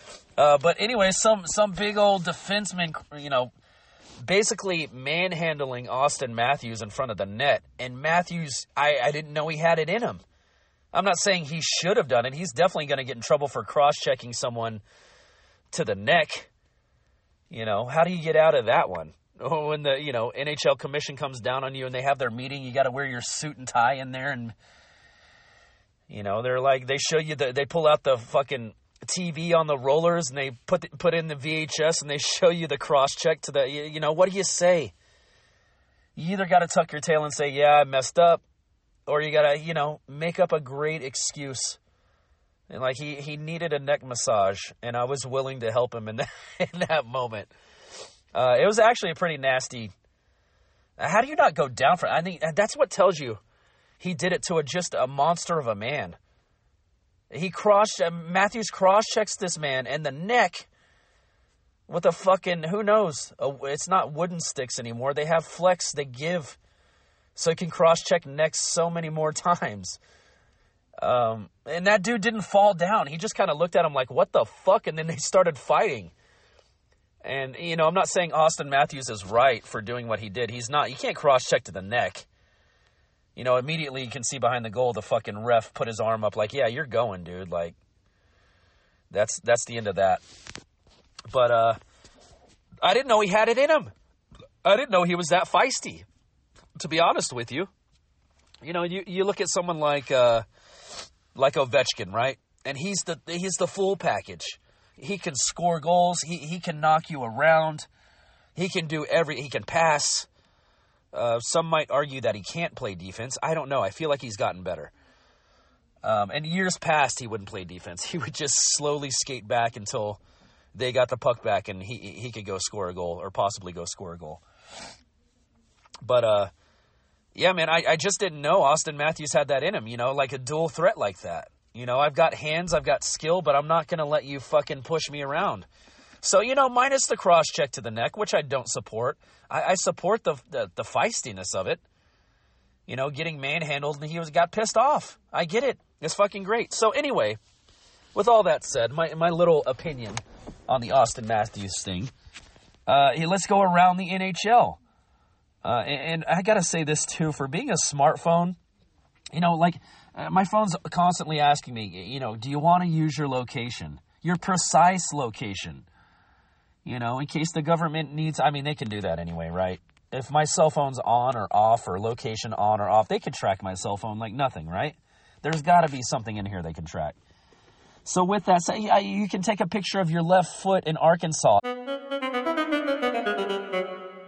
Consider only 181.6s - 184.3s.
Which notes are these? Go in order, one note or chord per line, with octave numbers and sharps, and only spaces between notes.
B3
C#4
C#4
C4
B3
E4
D#4
D4
C#4
B3
A#3
G#3
G3
G3
F#3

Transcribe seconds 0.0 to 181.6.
Uh, but anyway, some some big old defenseman, you know, basically manhandling Austin Matthews in front of the net, and Matthews, I, I didn't know he had it in him. I'm not saying he should have done it. He's definitely going to get in trouble for cross checking someone to the neck. You know, how do you get out of that one? When the you know NHL commission comes down on you and they have their meeting, you got to wear your suit and tie in there and you know, they're like they show you the they pull out the fucking TV on the rollers and they put the, put in the VHS and they show you the cross check to the you, you know what do you say? You either got to tuck your tail and say, "Yeah, I messed up," or you got to, you know, make up a great excuse. And like he he needed a neck massage and I was willing to help him in that in that moment. Uh, it was actually a pretty nasty how do you not go down for I think that's what tells you he did it to a, just a monster of a man. He cross uh, Matthews cross checks this man and the neck with a fucking who knows? It's not wooden sticks anymore. They have flex. They give, so he can cross check necks so many more times. Um, and that dude didn't fall down. He just kind of looked at him like, "What the fuck?" And then they started fighting. And you know, I'm not saying Austin Matthews is right for doing what he did. He's not. You can't cross check to the neck you know, immediately you can see behind the goal the fucking ref put his arm up like, yeah, you're going, dude. Like, that's that's the end of that. But uh, I didn't know he had it in him. I didn't know he was that feisty. To be honest with you, you know, you, you look at someone like uh, like Ovechkin, right? And he's the he's the full package. He can score goals. He he can knock you around. He can do every. He can pass. Uh, some might argue that he can't play defense. I don't know. I feel like he's gotten better. Um, and years past, he wouldn't play defense. He would just slowly skate back until they got the puck back and he he could go score a goal or possibly go score a goal. But uh, yeah, man, I, I just didn't know Austin Matthews had that in him. You know, like a dual threat like that. You know, I've got hands, I've got skill, but I'm not going to let you fucking push me around. So, you know, minus the cross check to the neck, which I don't support. I, I support the, the, the feistiness of it. You know, getting manhandled and he was got pissed off. I get it. It's fucking great. So anyway, with all that said, my my little opinion on the Austin Matthews thing. Uh, let's go around the NHL. Uh, and, and, I gotta say this too, for being a smartphone, you know, like uh, my phone's constantly asking me, you know, do you want to use your location, your precise location? You know, in case the government needs, I mean, they can do that anyway, right? If my cell phone's on or off or location on or off, they can track my cell phone like nothing, right? There's got to be something in here they can track. So with that, say you can take a picture of your left foot in Arkansas